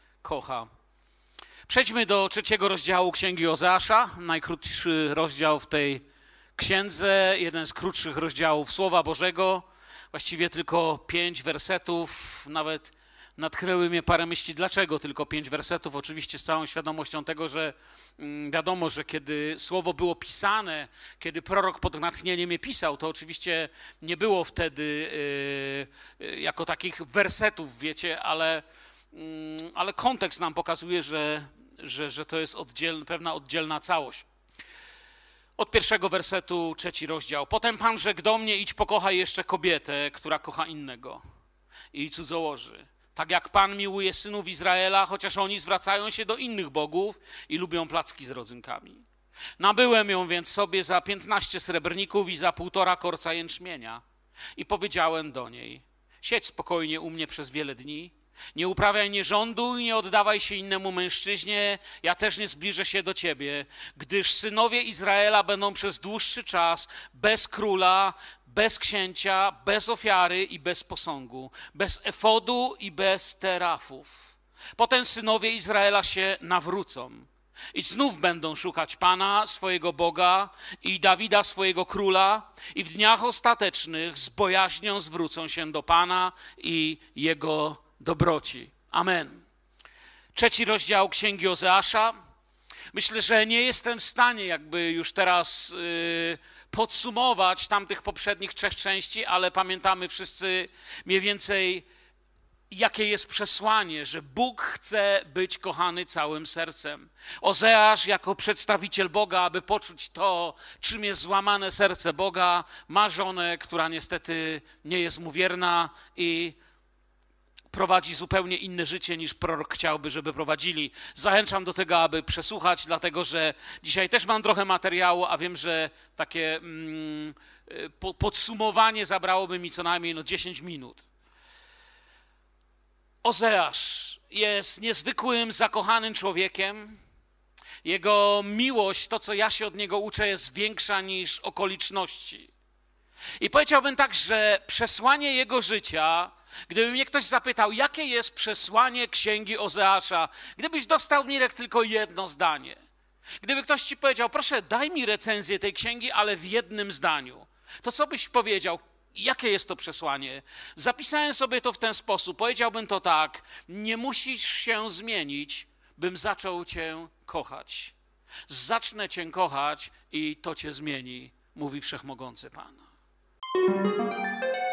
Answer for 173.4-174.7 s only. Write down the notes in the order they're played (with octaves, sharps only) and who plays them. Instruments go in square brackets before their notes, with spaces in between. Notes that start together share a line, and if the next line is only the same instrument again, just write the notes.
[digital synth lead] C6
F#4
G3
G#4
A#3
G5
A6
C5
F#5